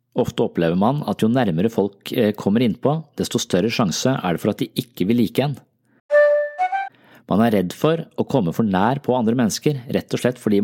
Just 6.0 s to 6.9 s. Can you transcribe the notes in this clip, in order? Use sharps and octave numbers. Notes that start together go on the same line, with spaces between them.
D5
F#5
G5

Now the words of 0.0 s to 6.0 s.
Ofte opplever man at jo nærmere folk eh, kommer innpå, desto større sjanse er det for at de ikke vil like en.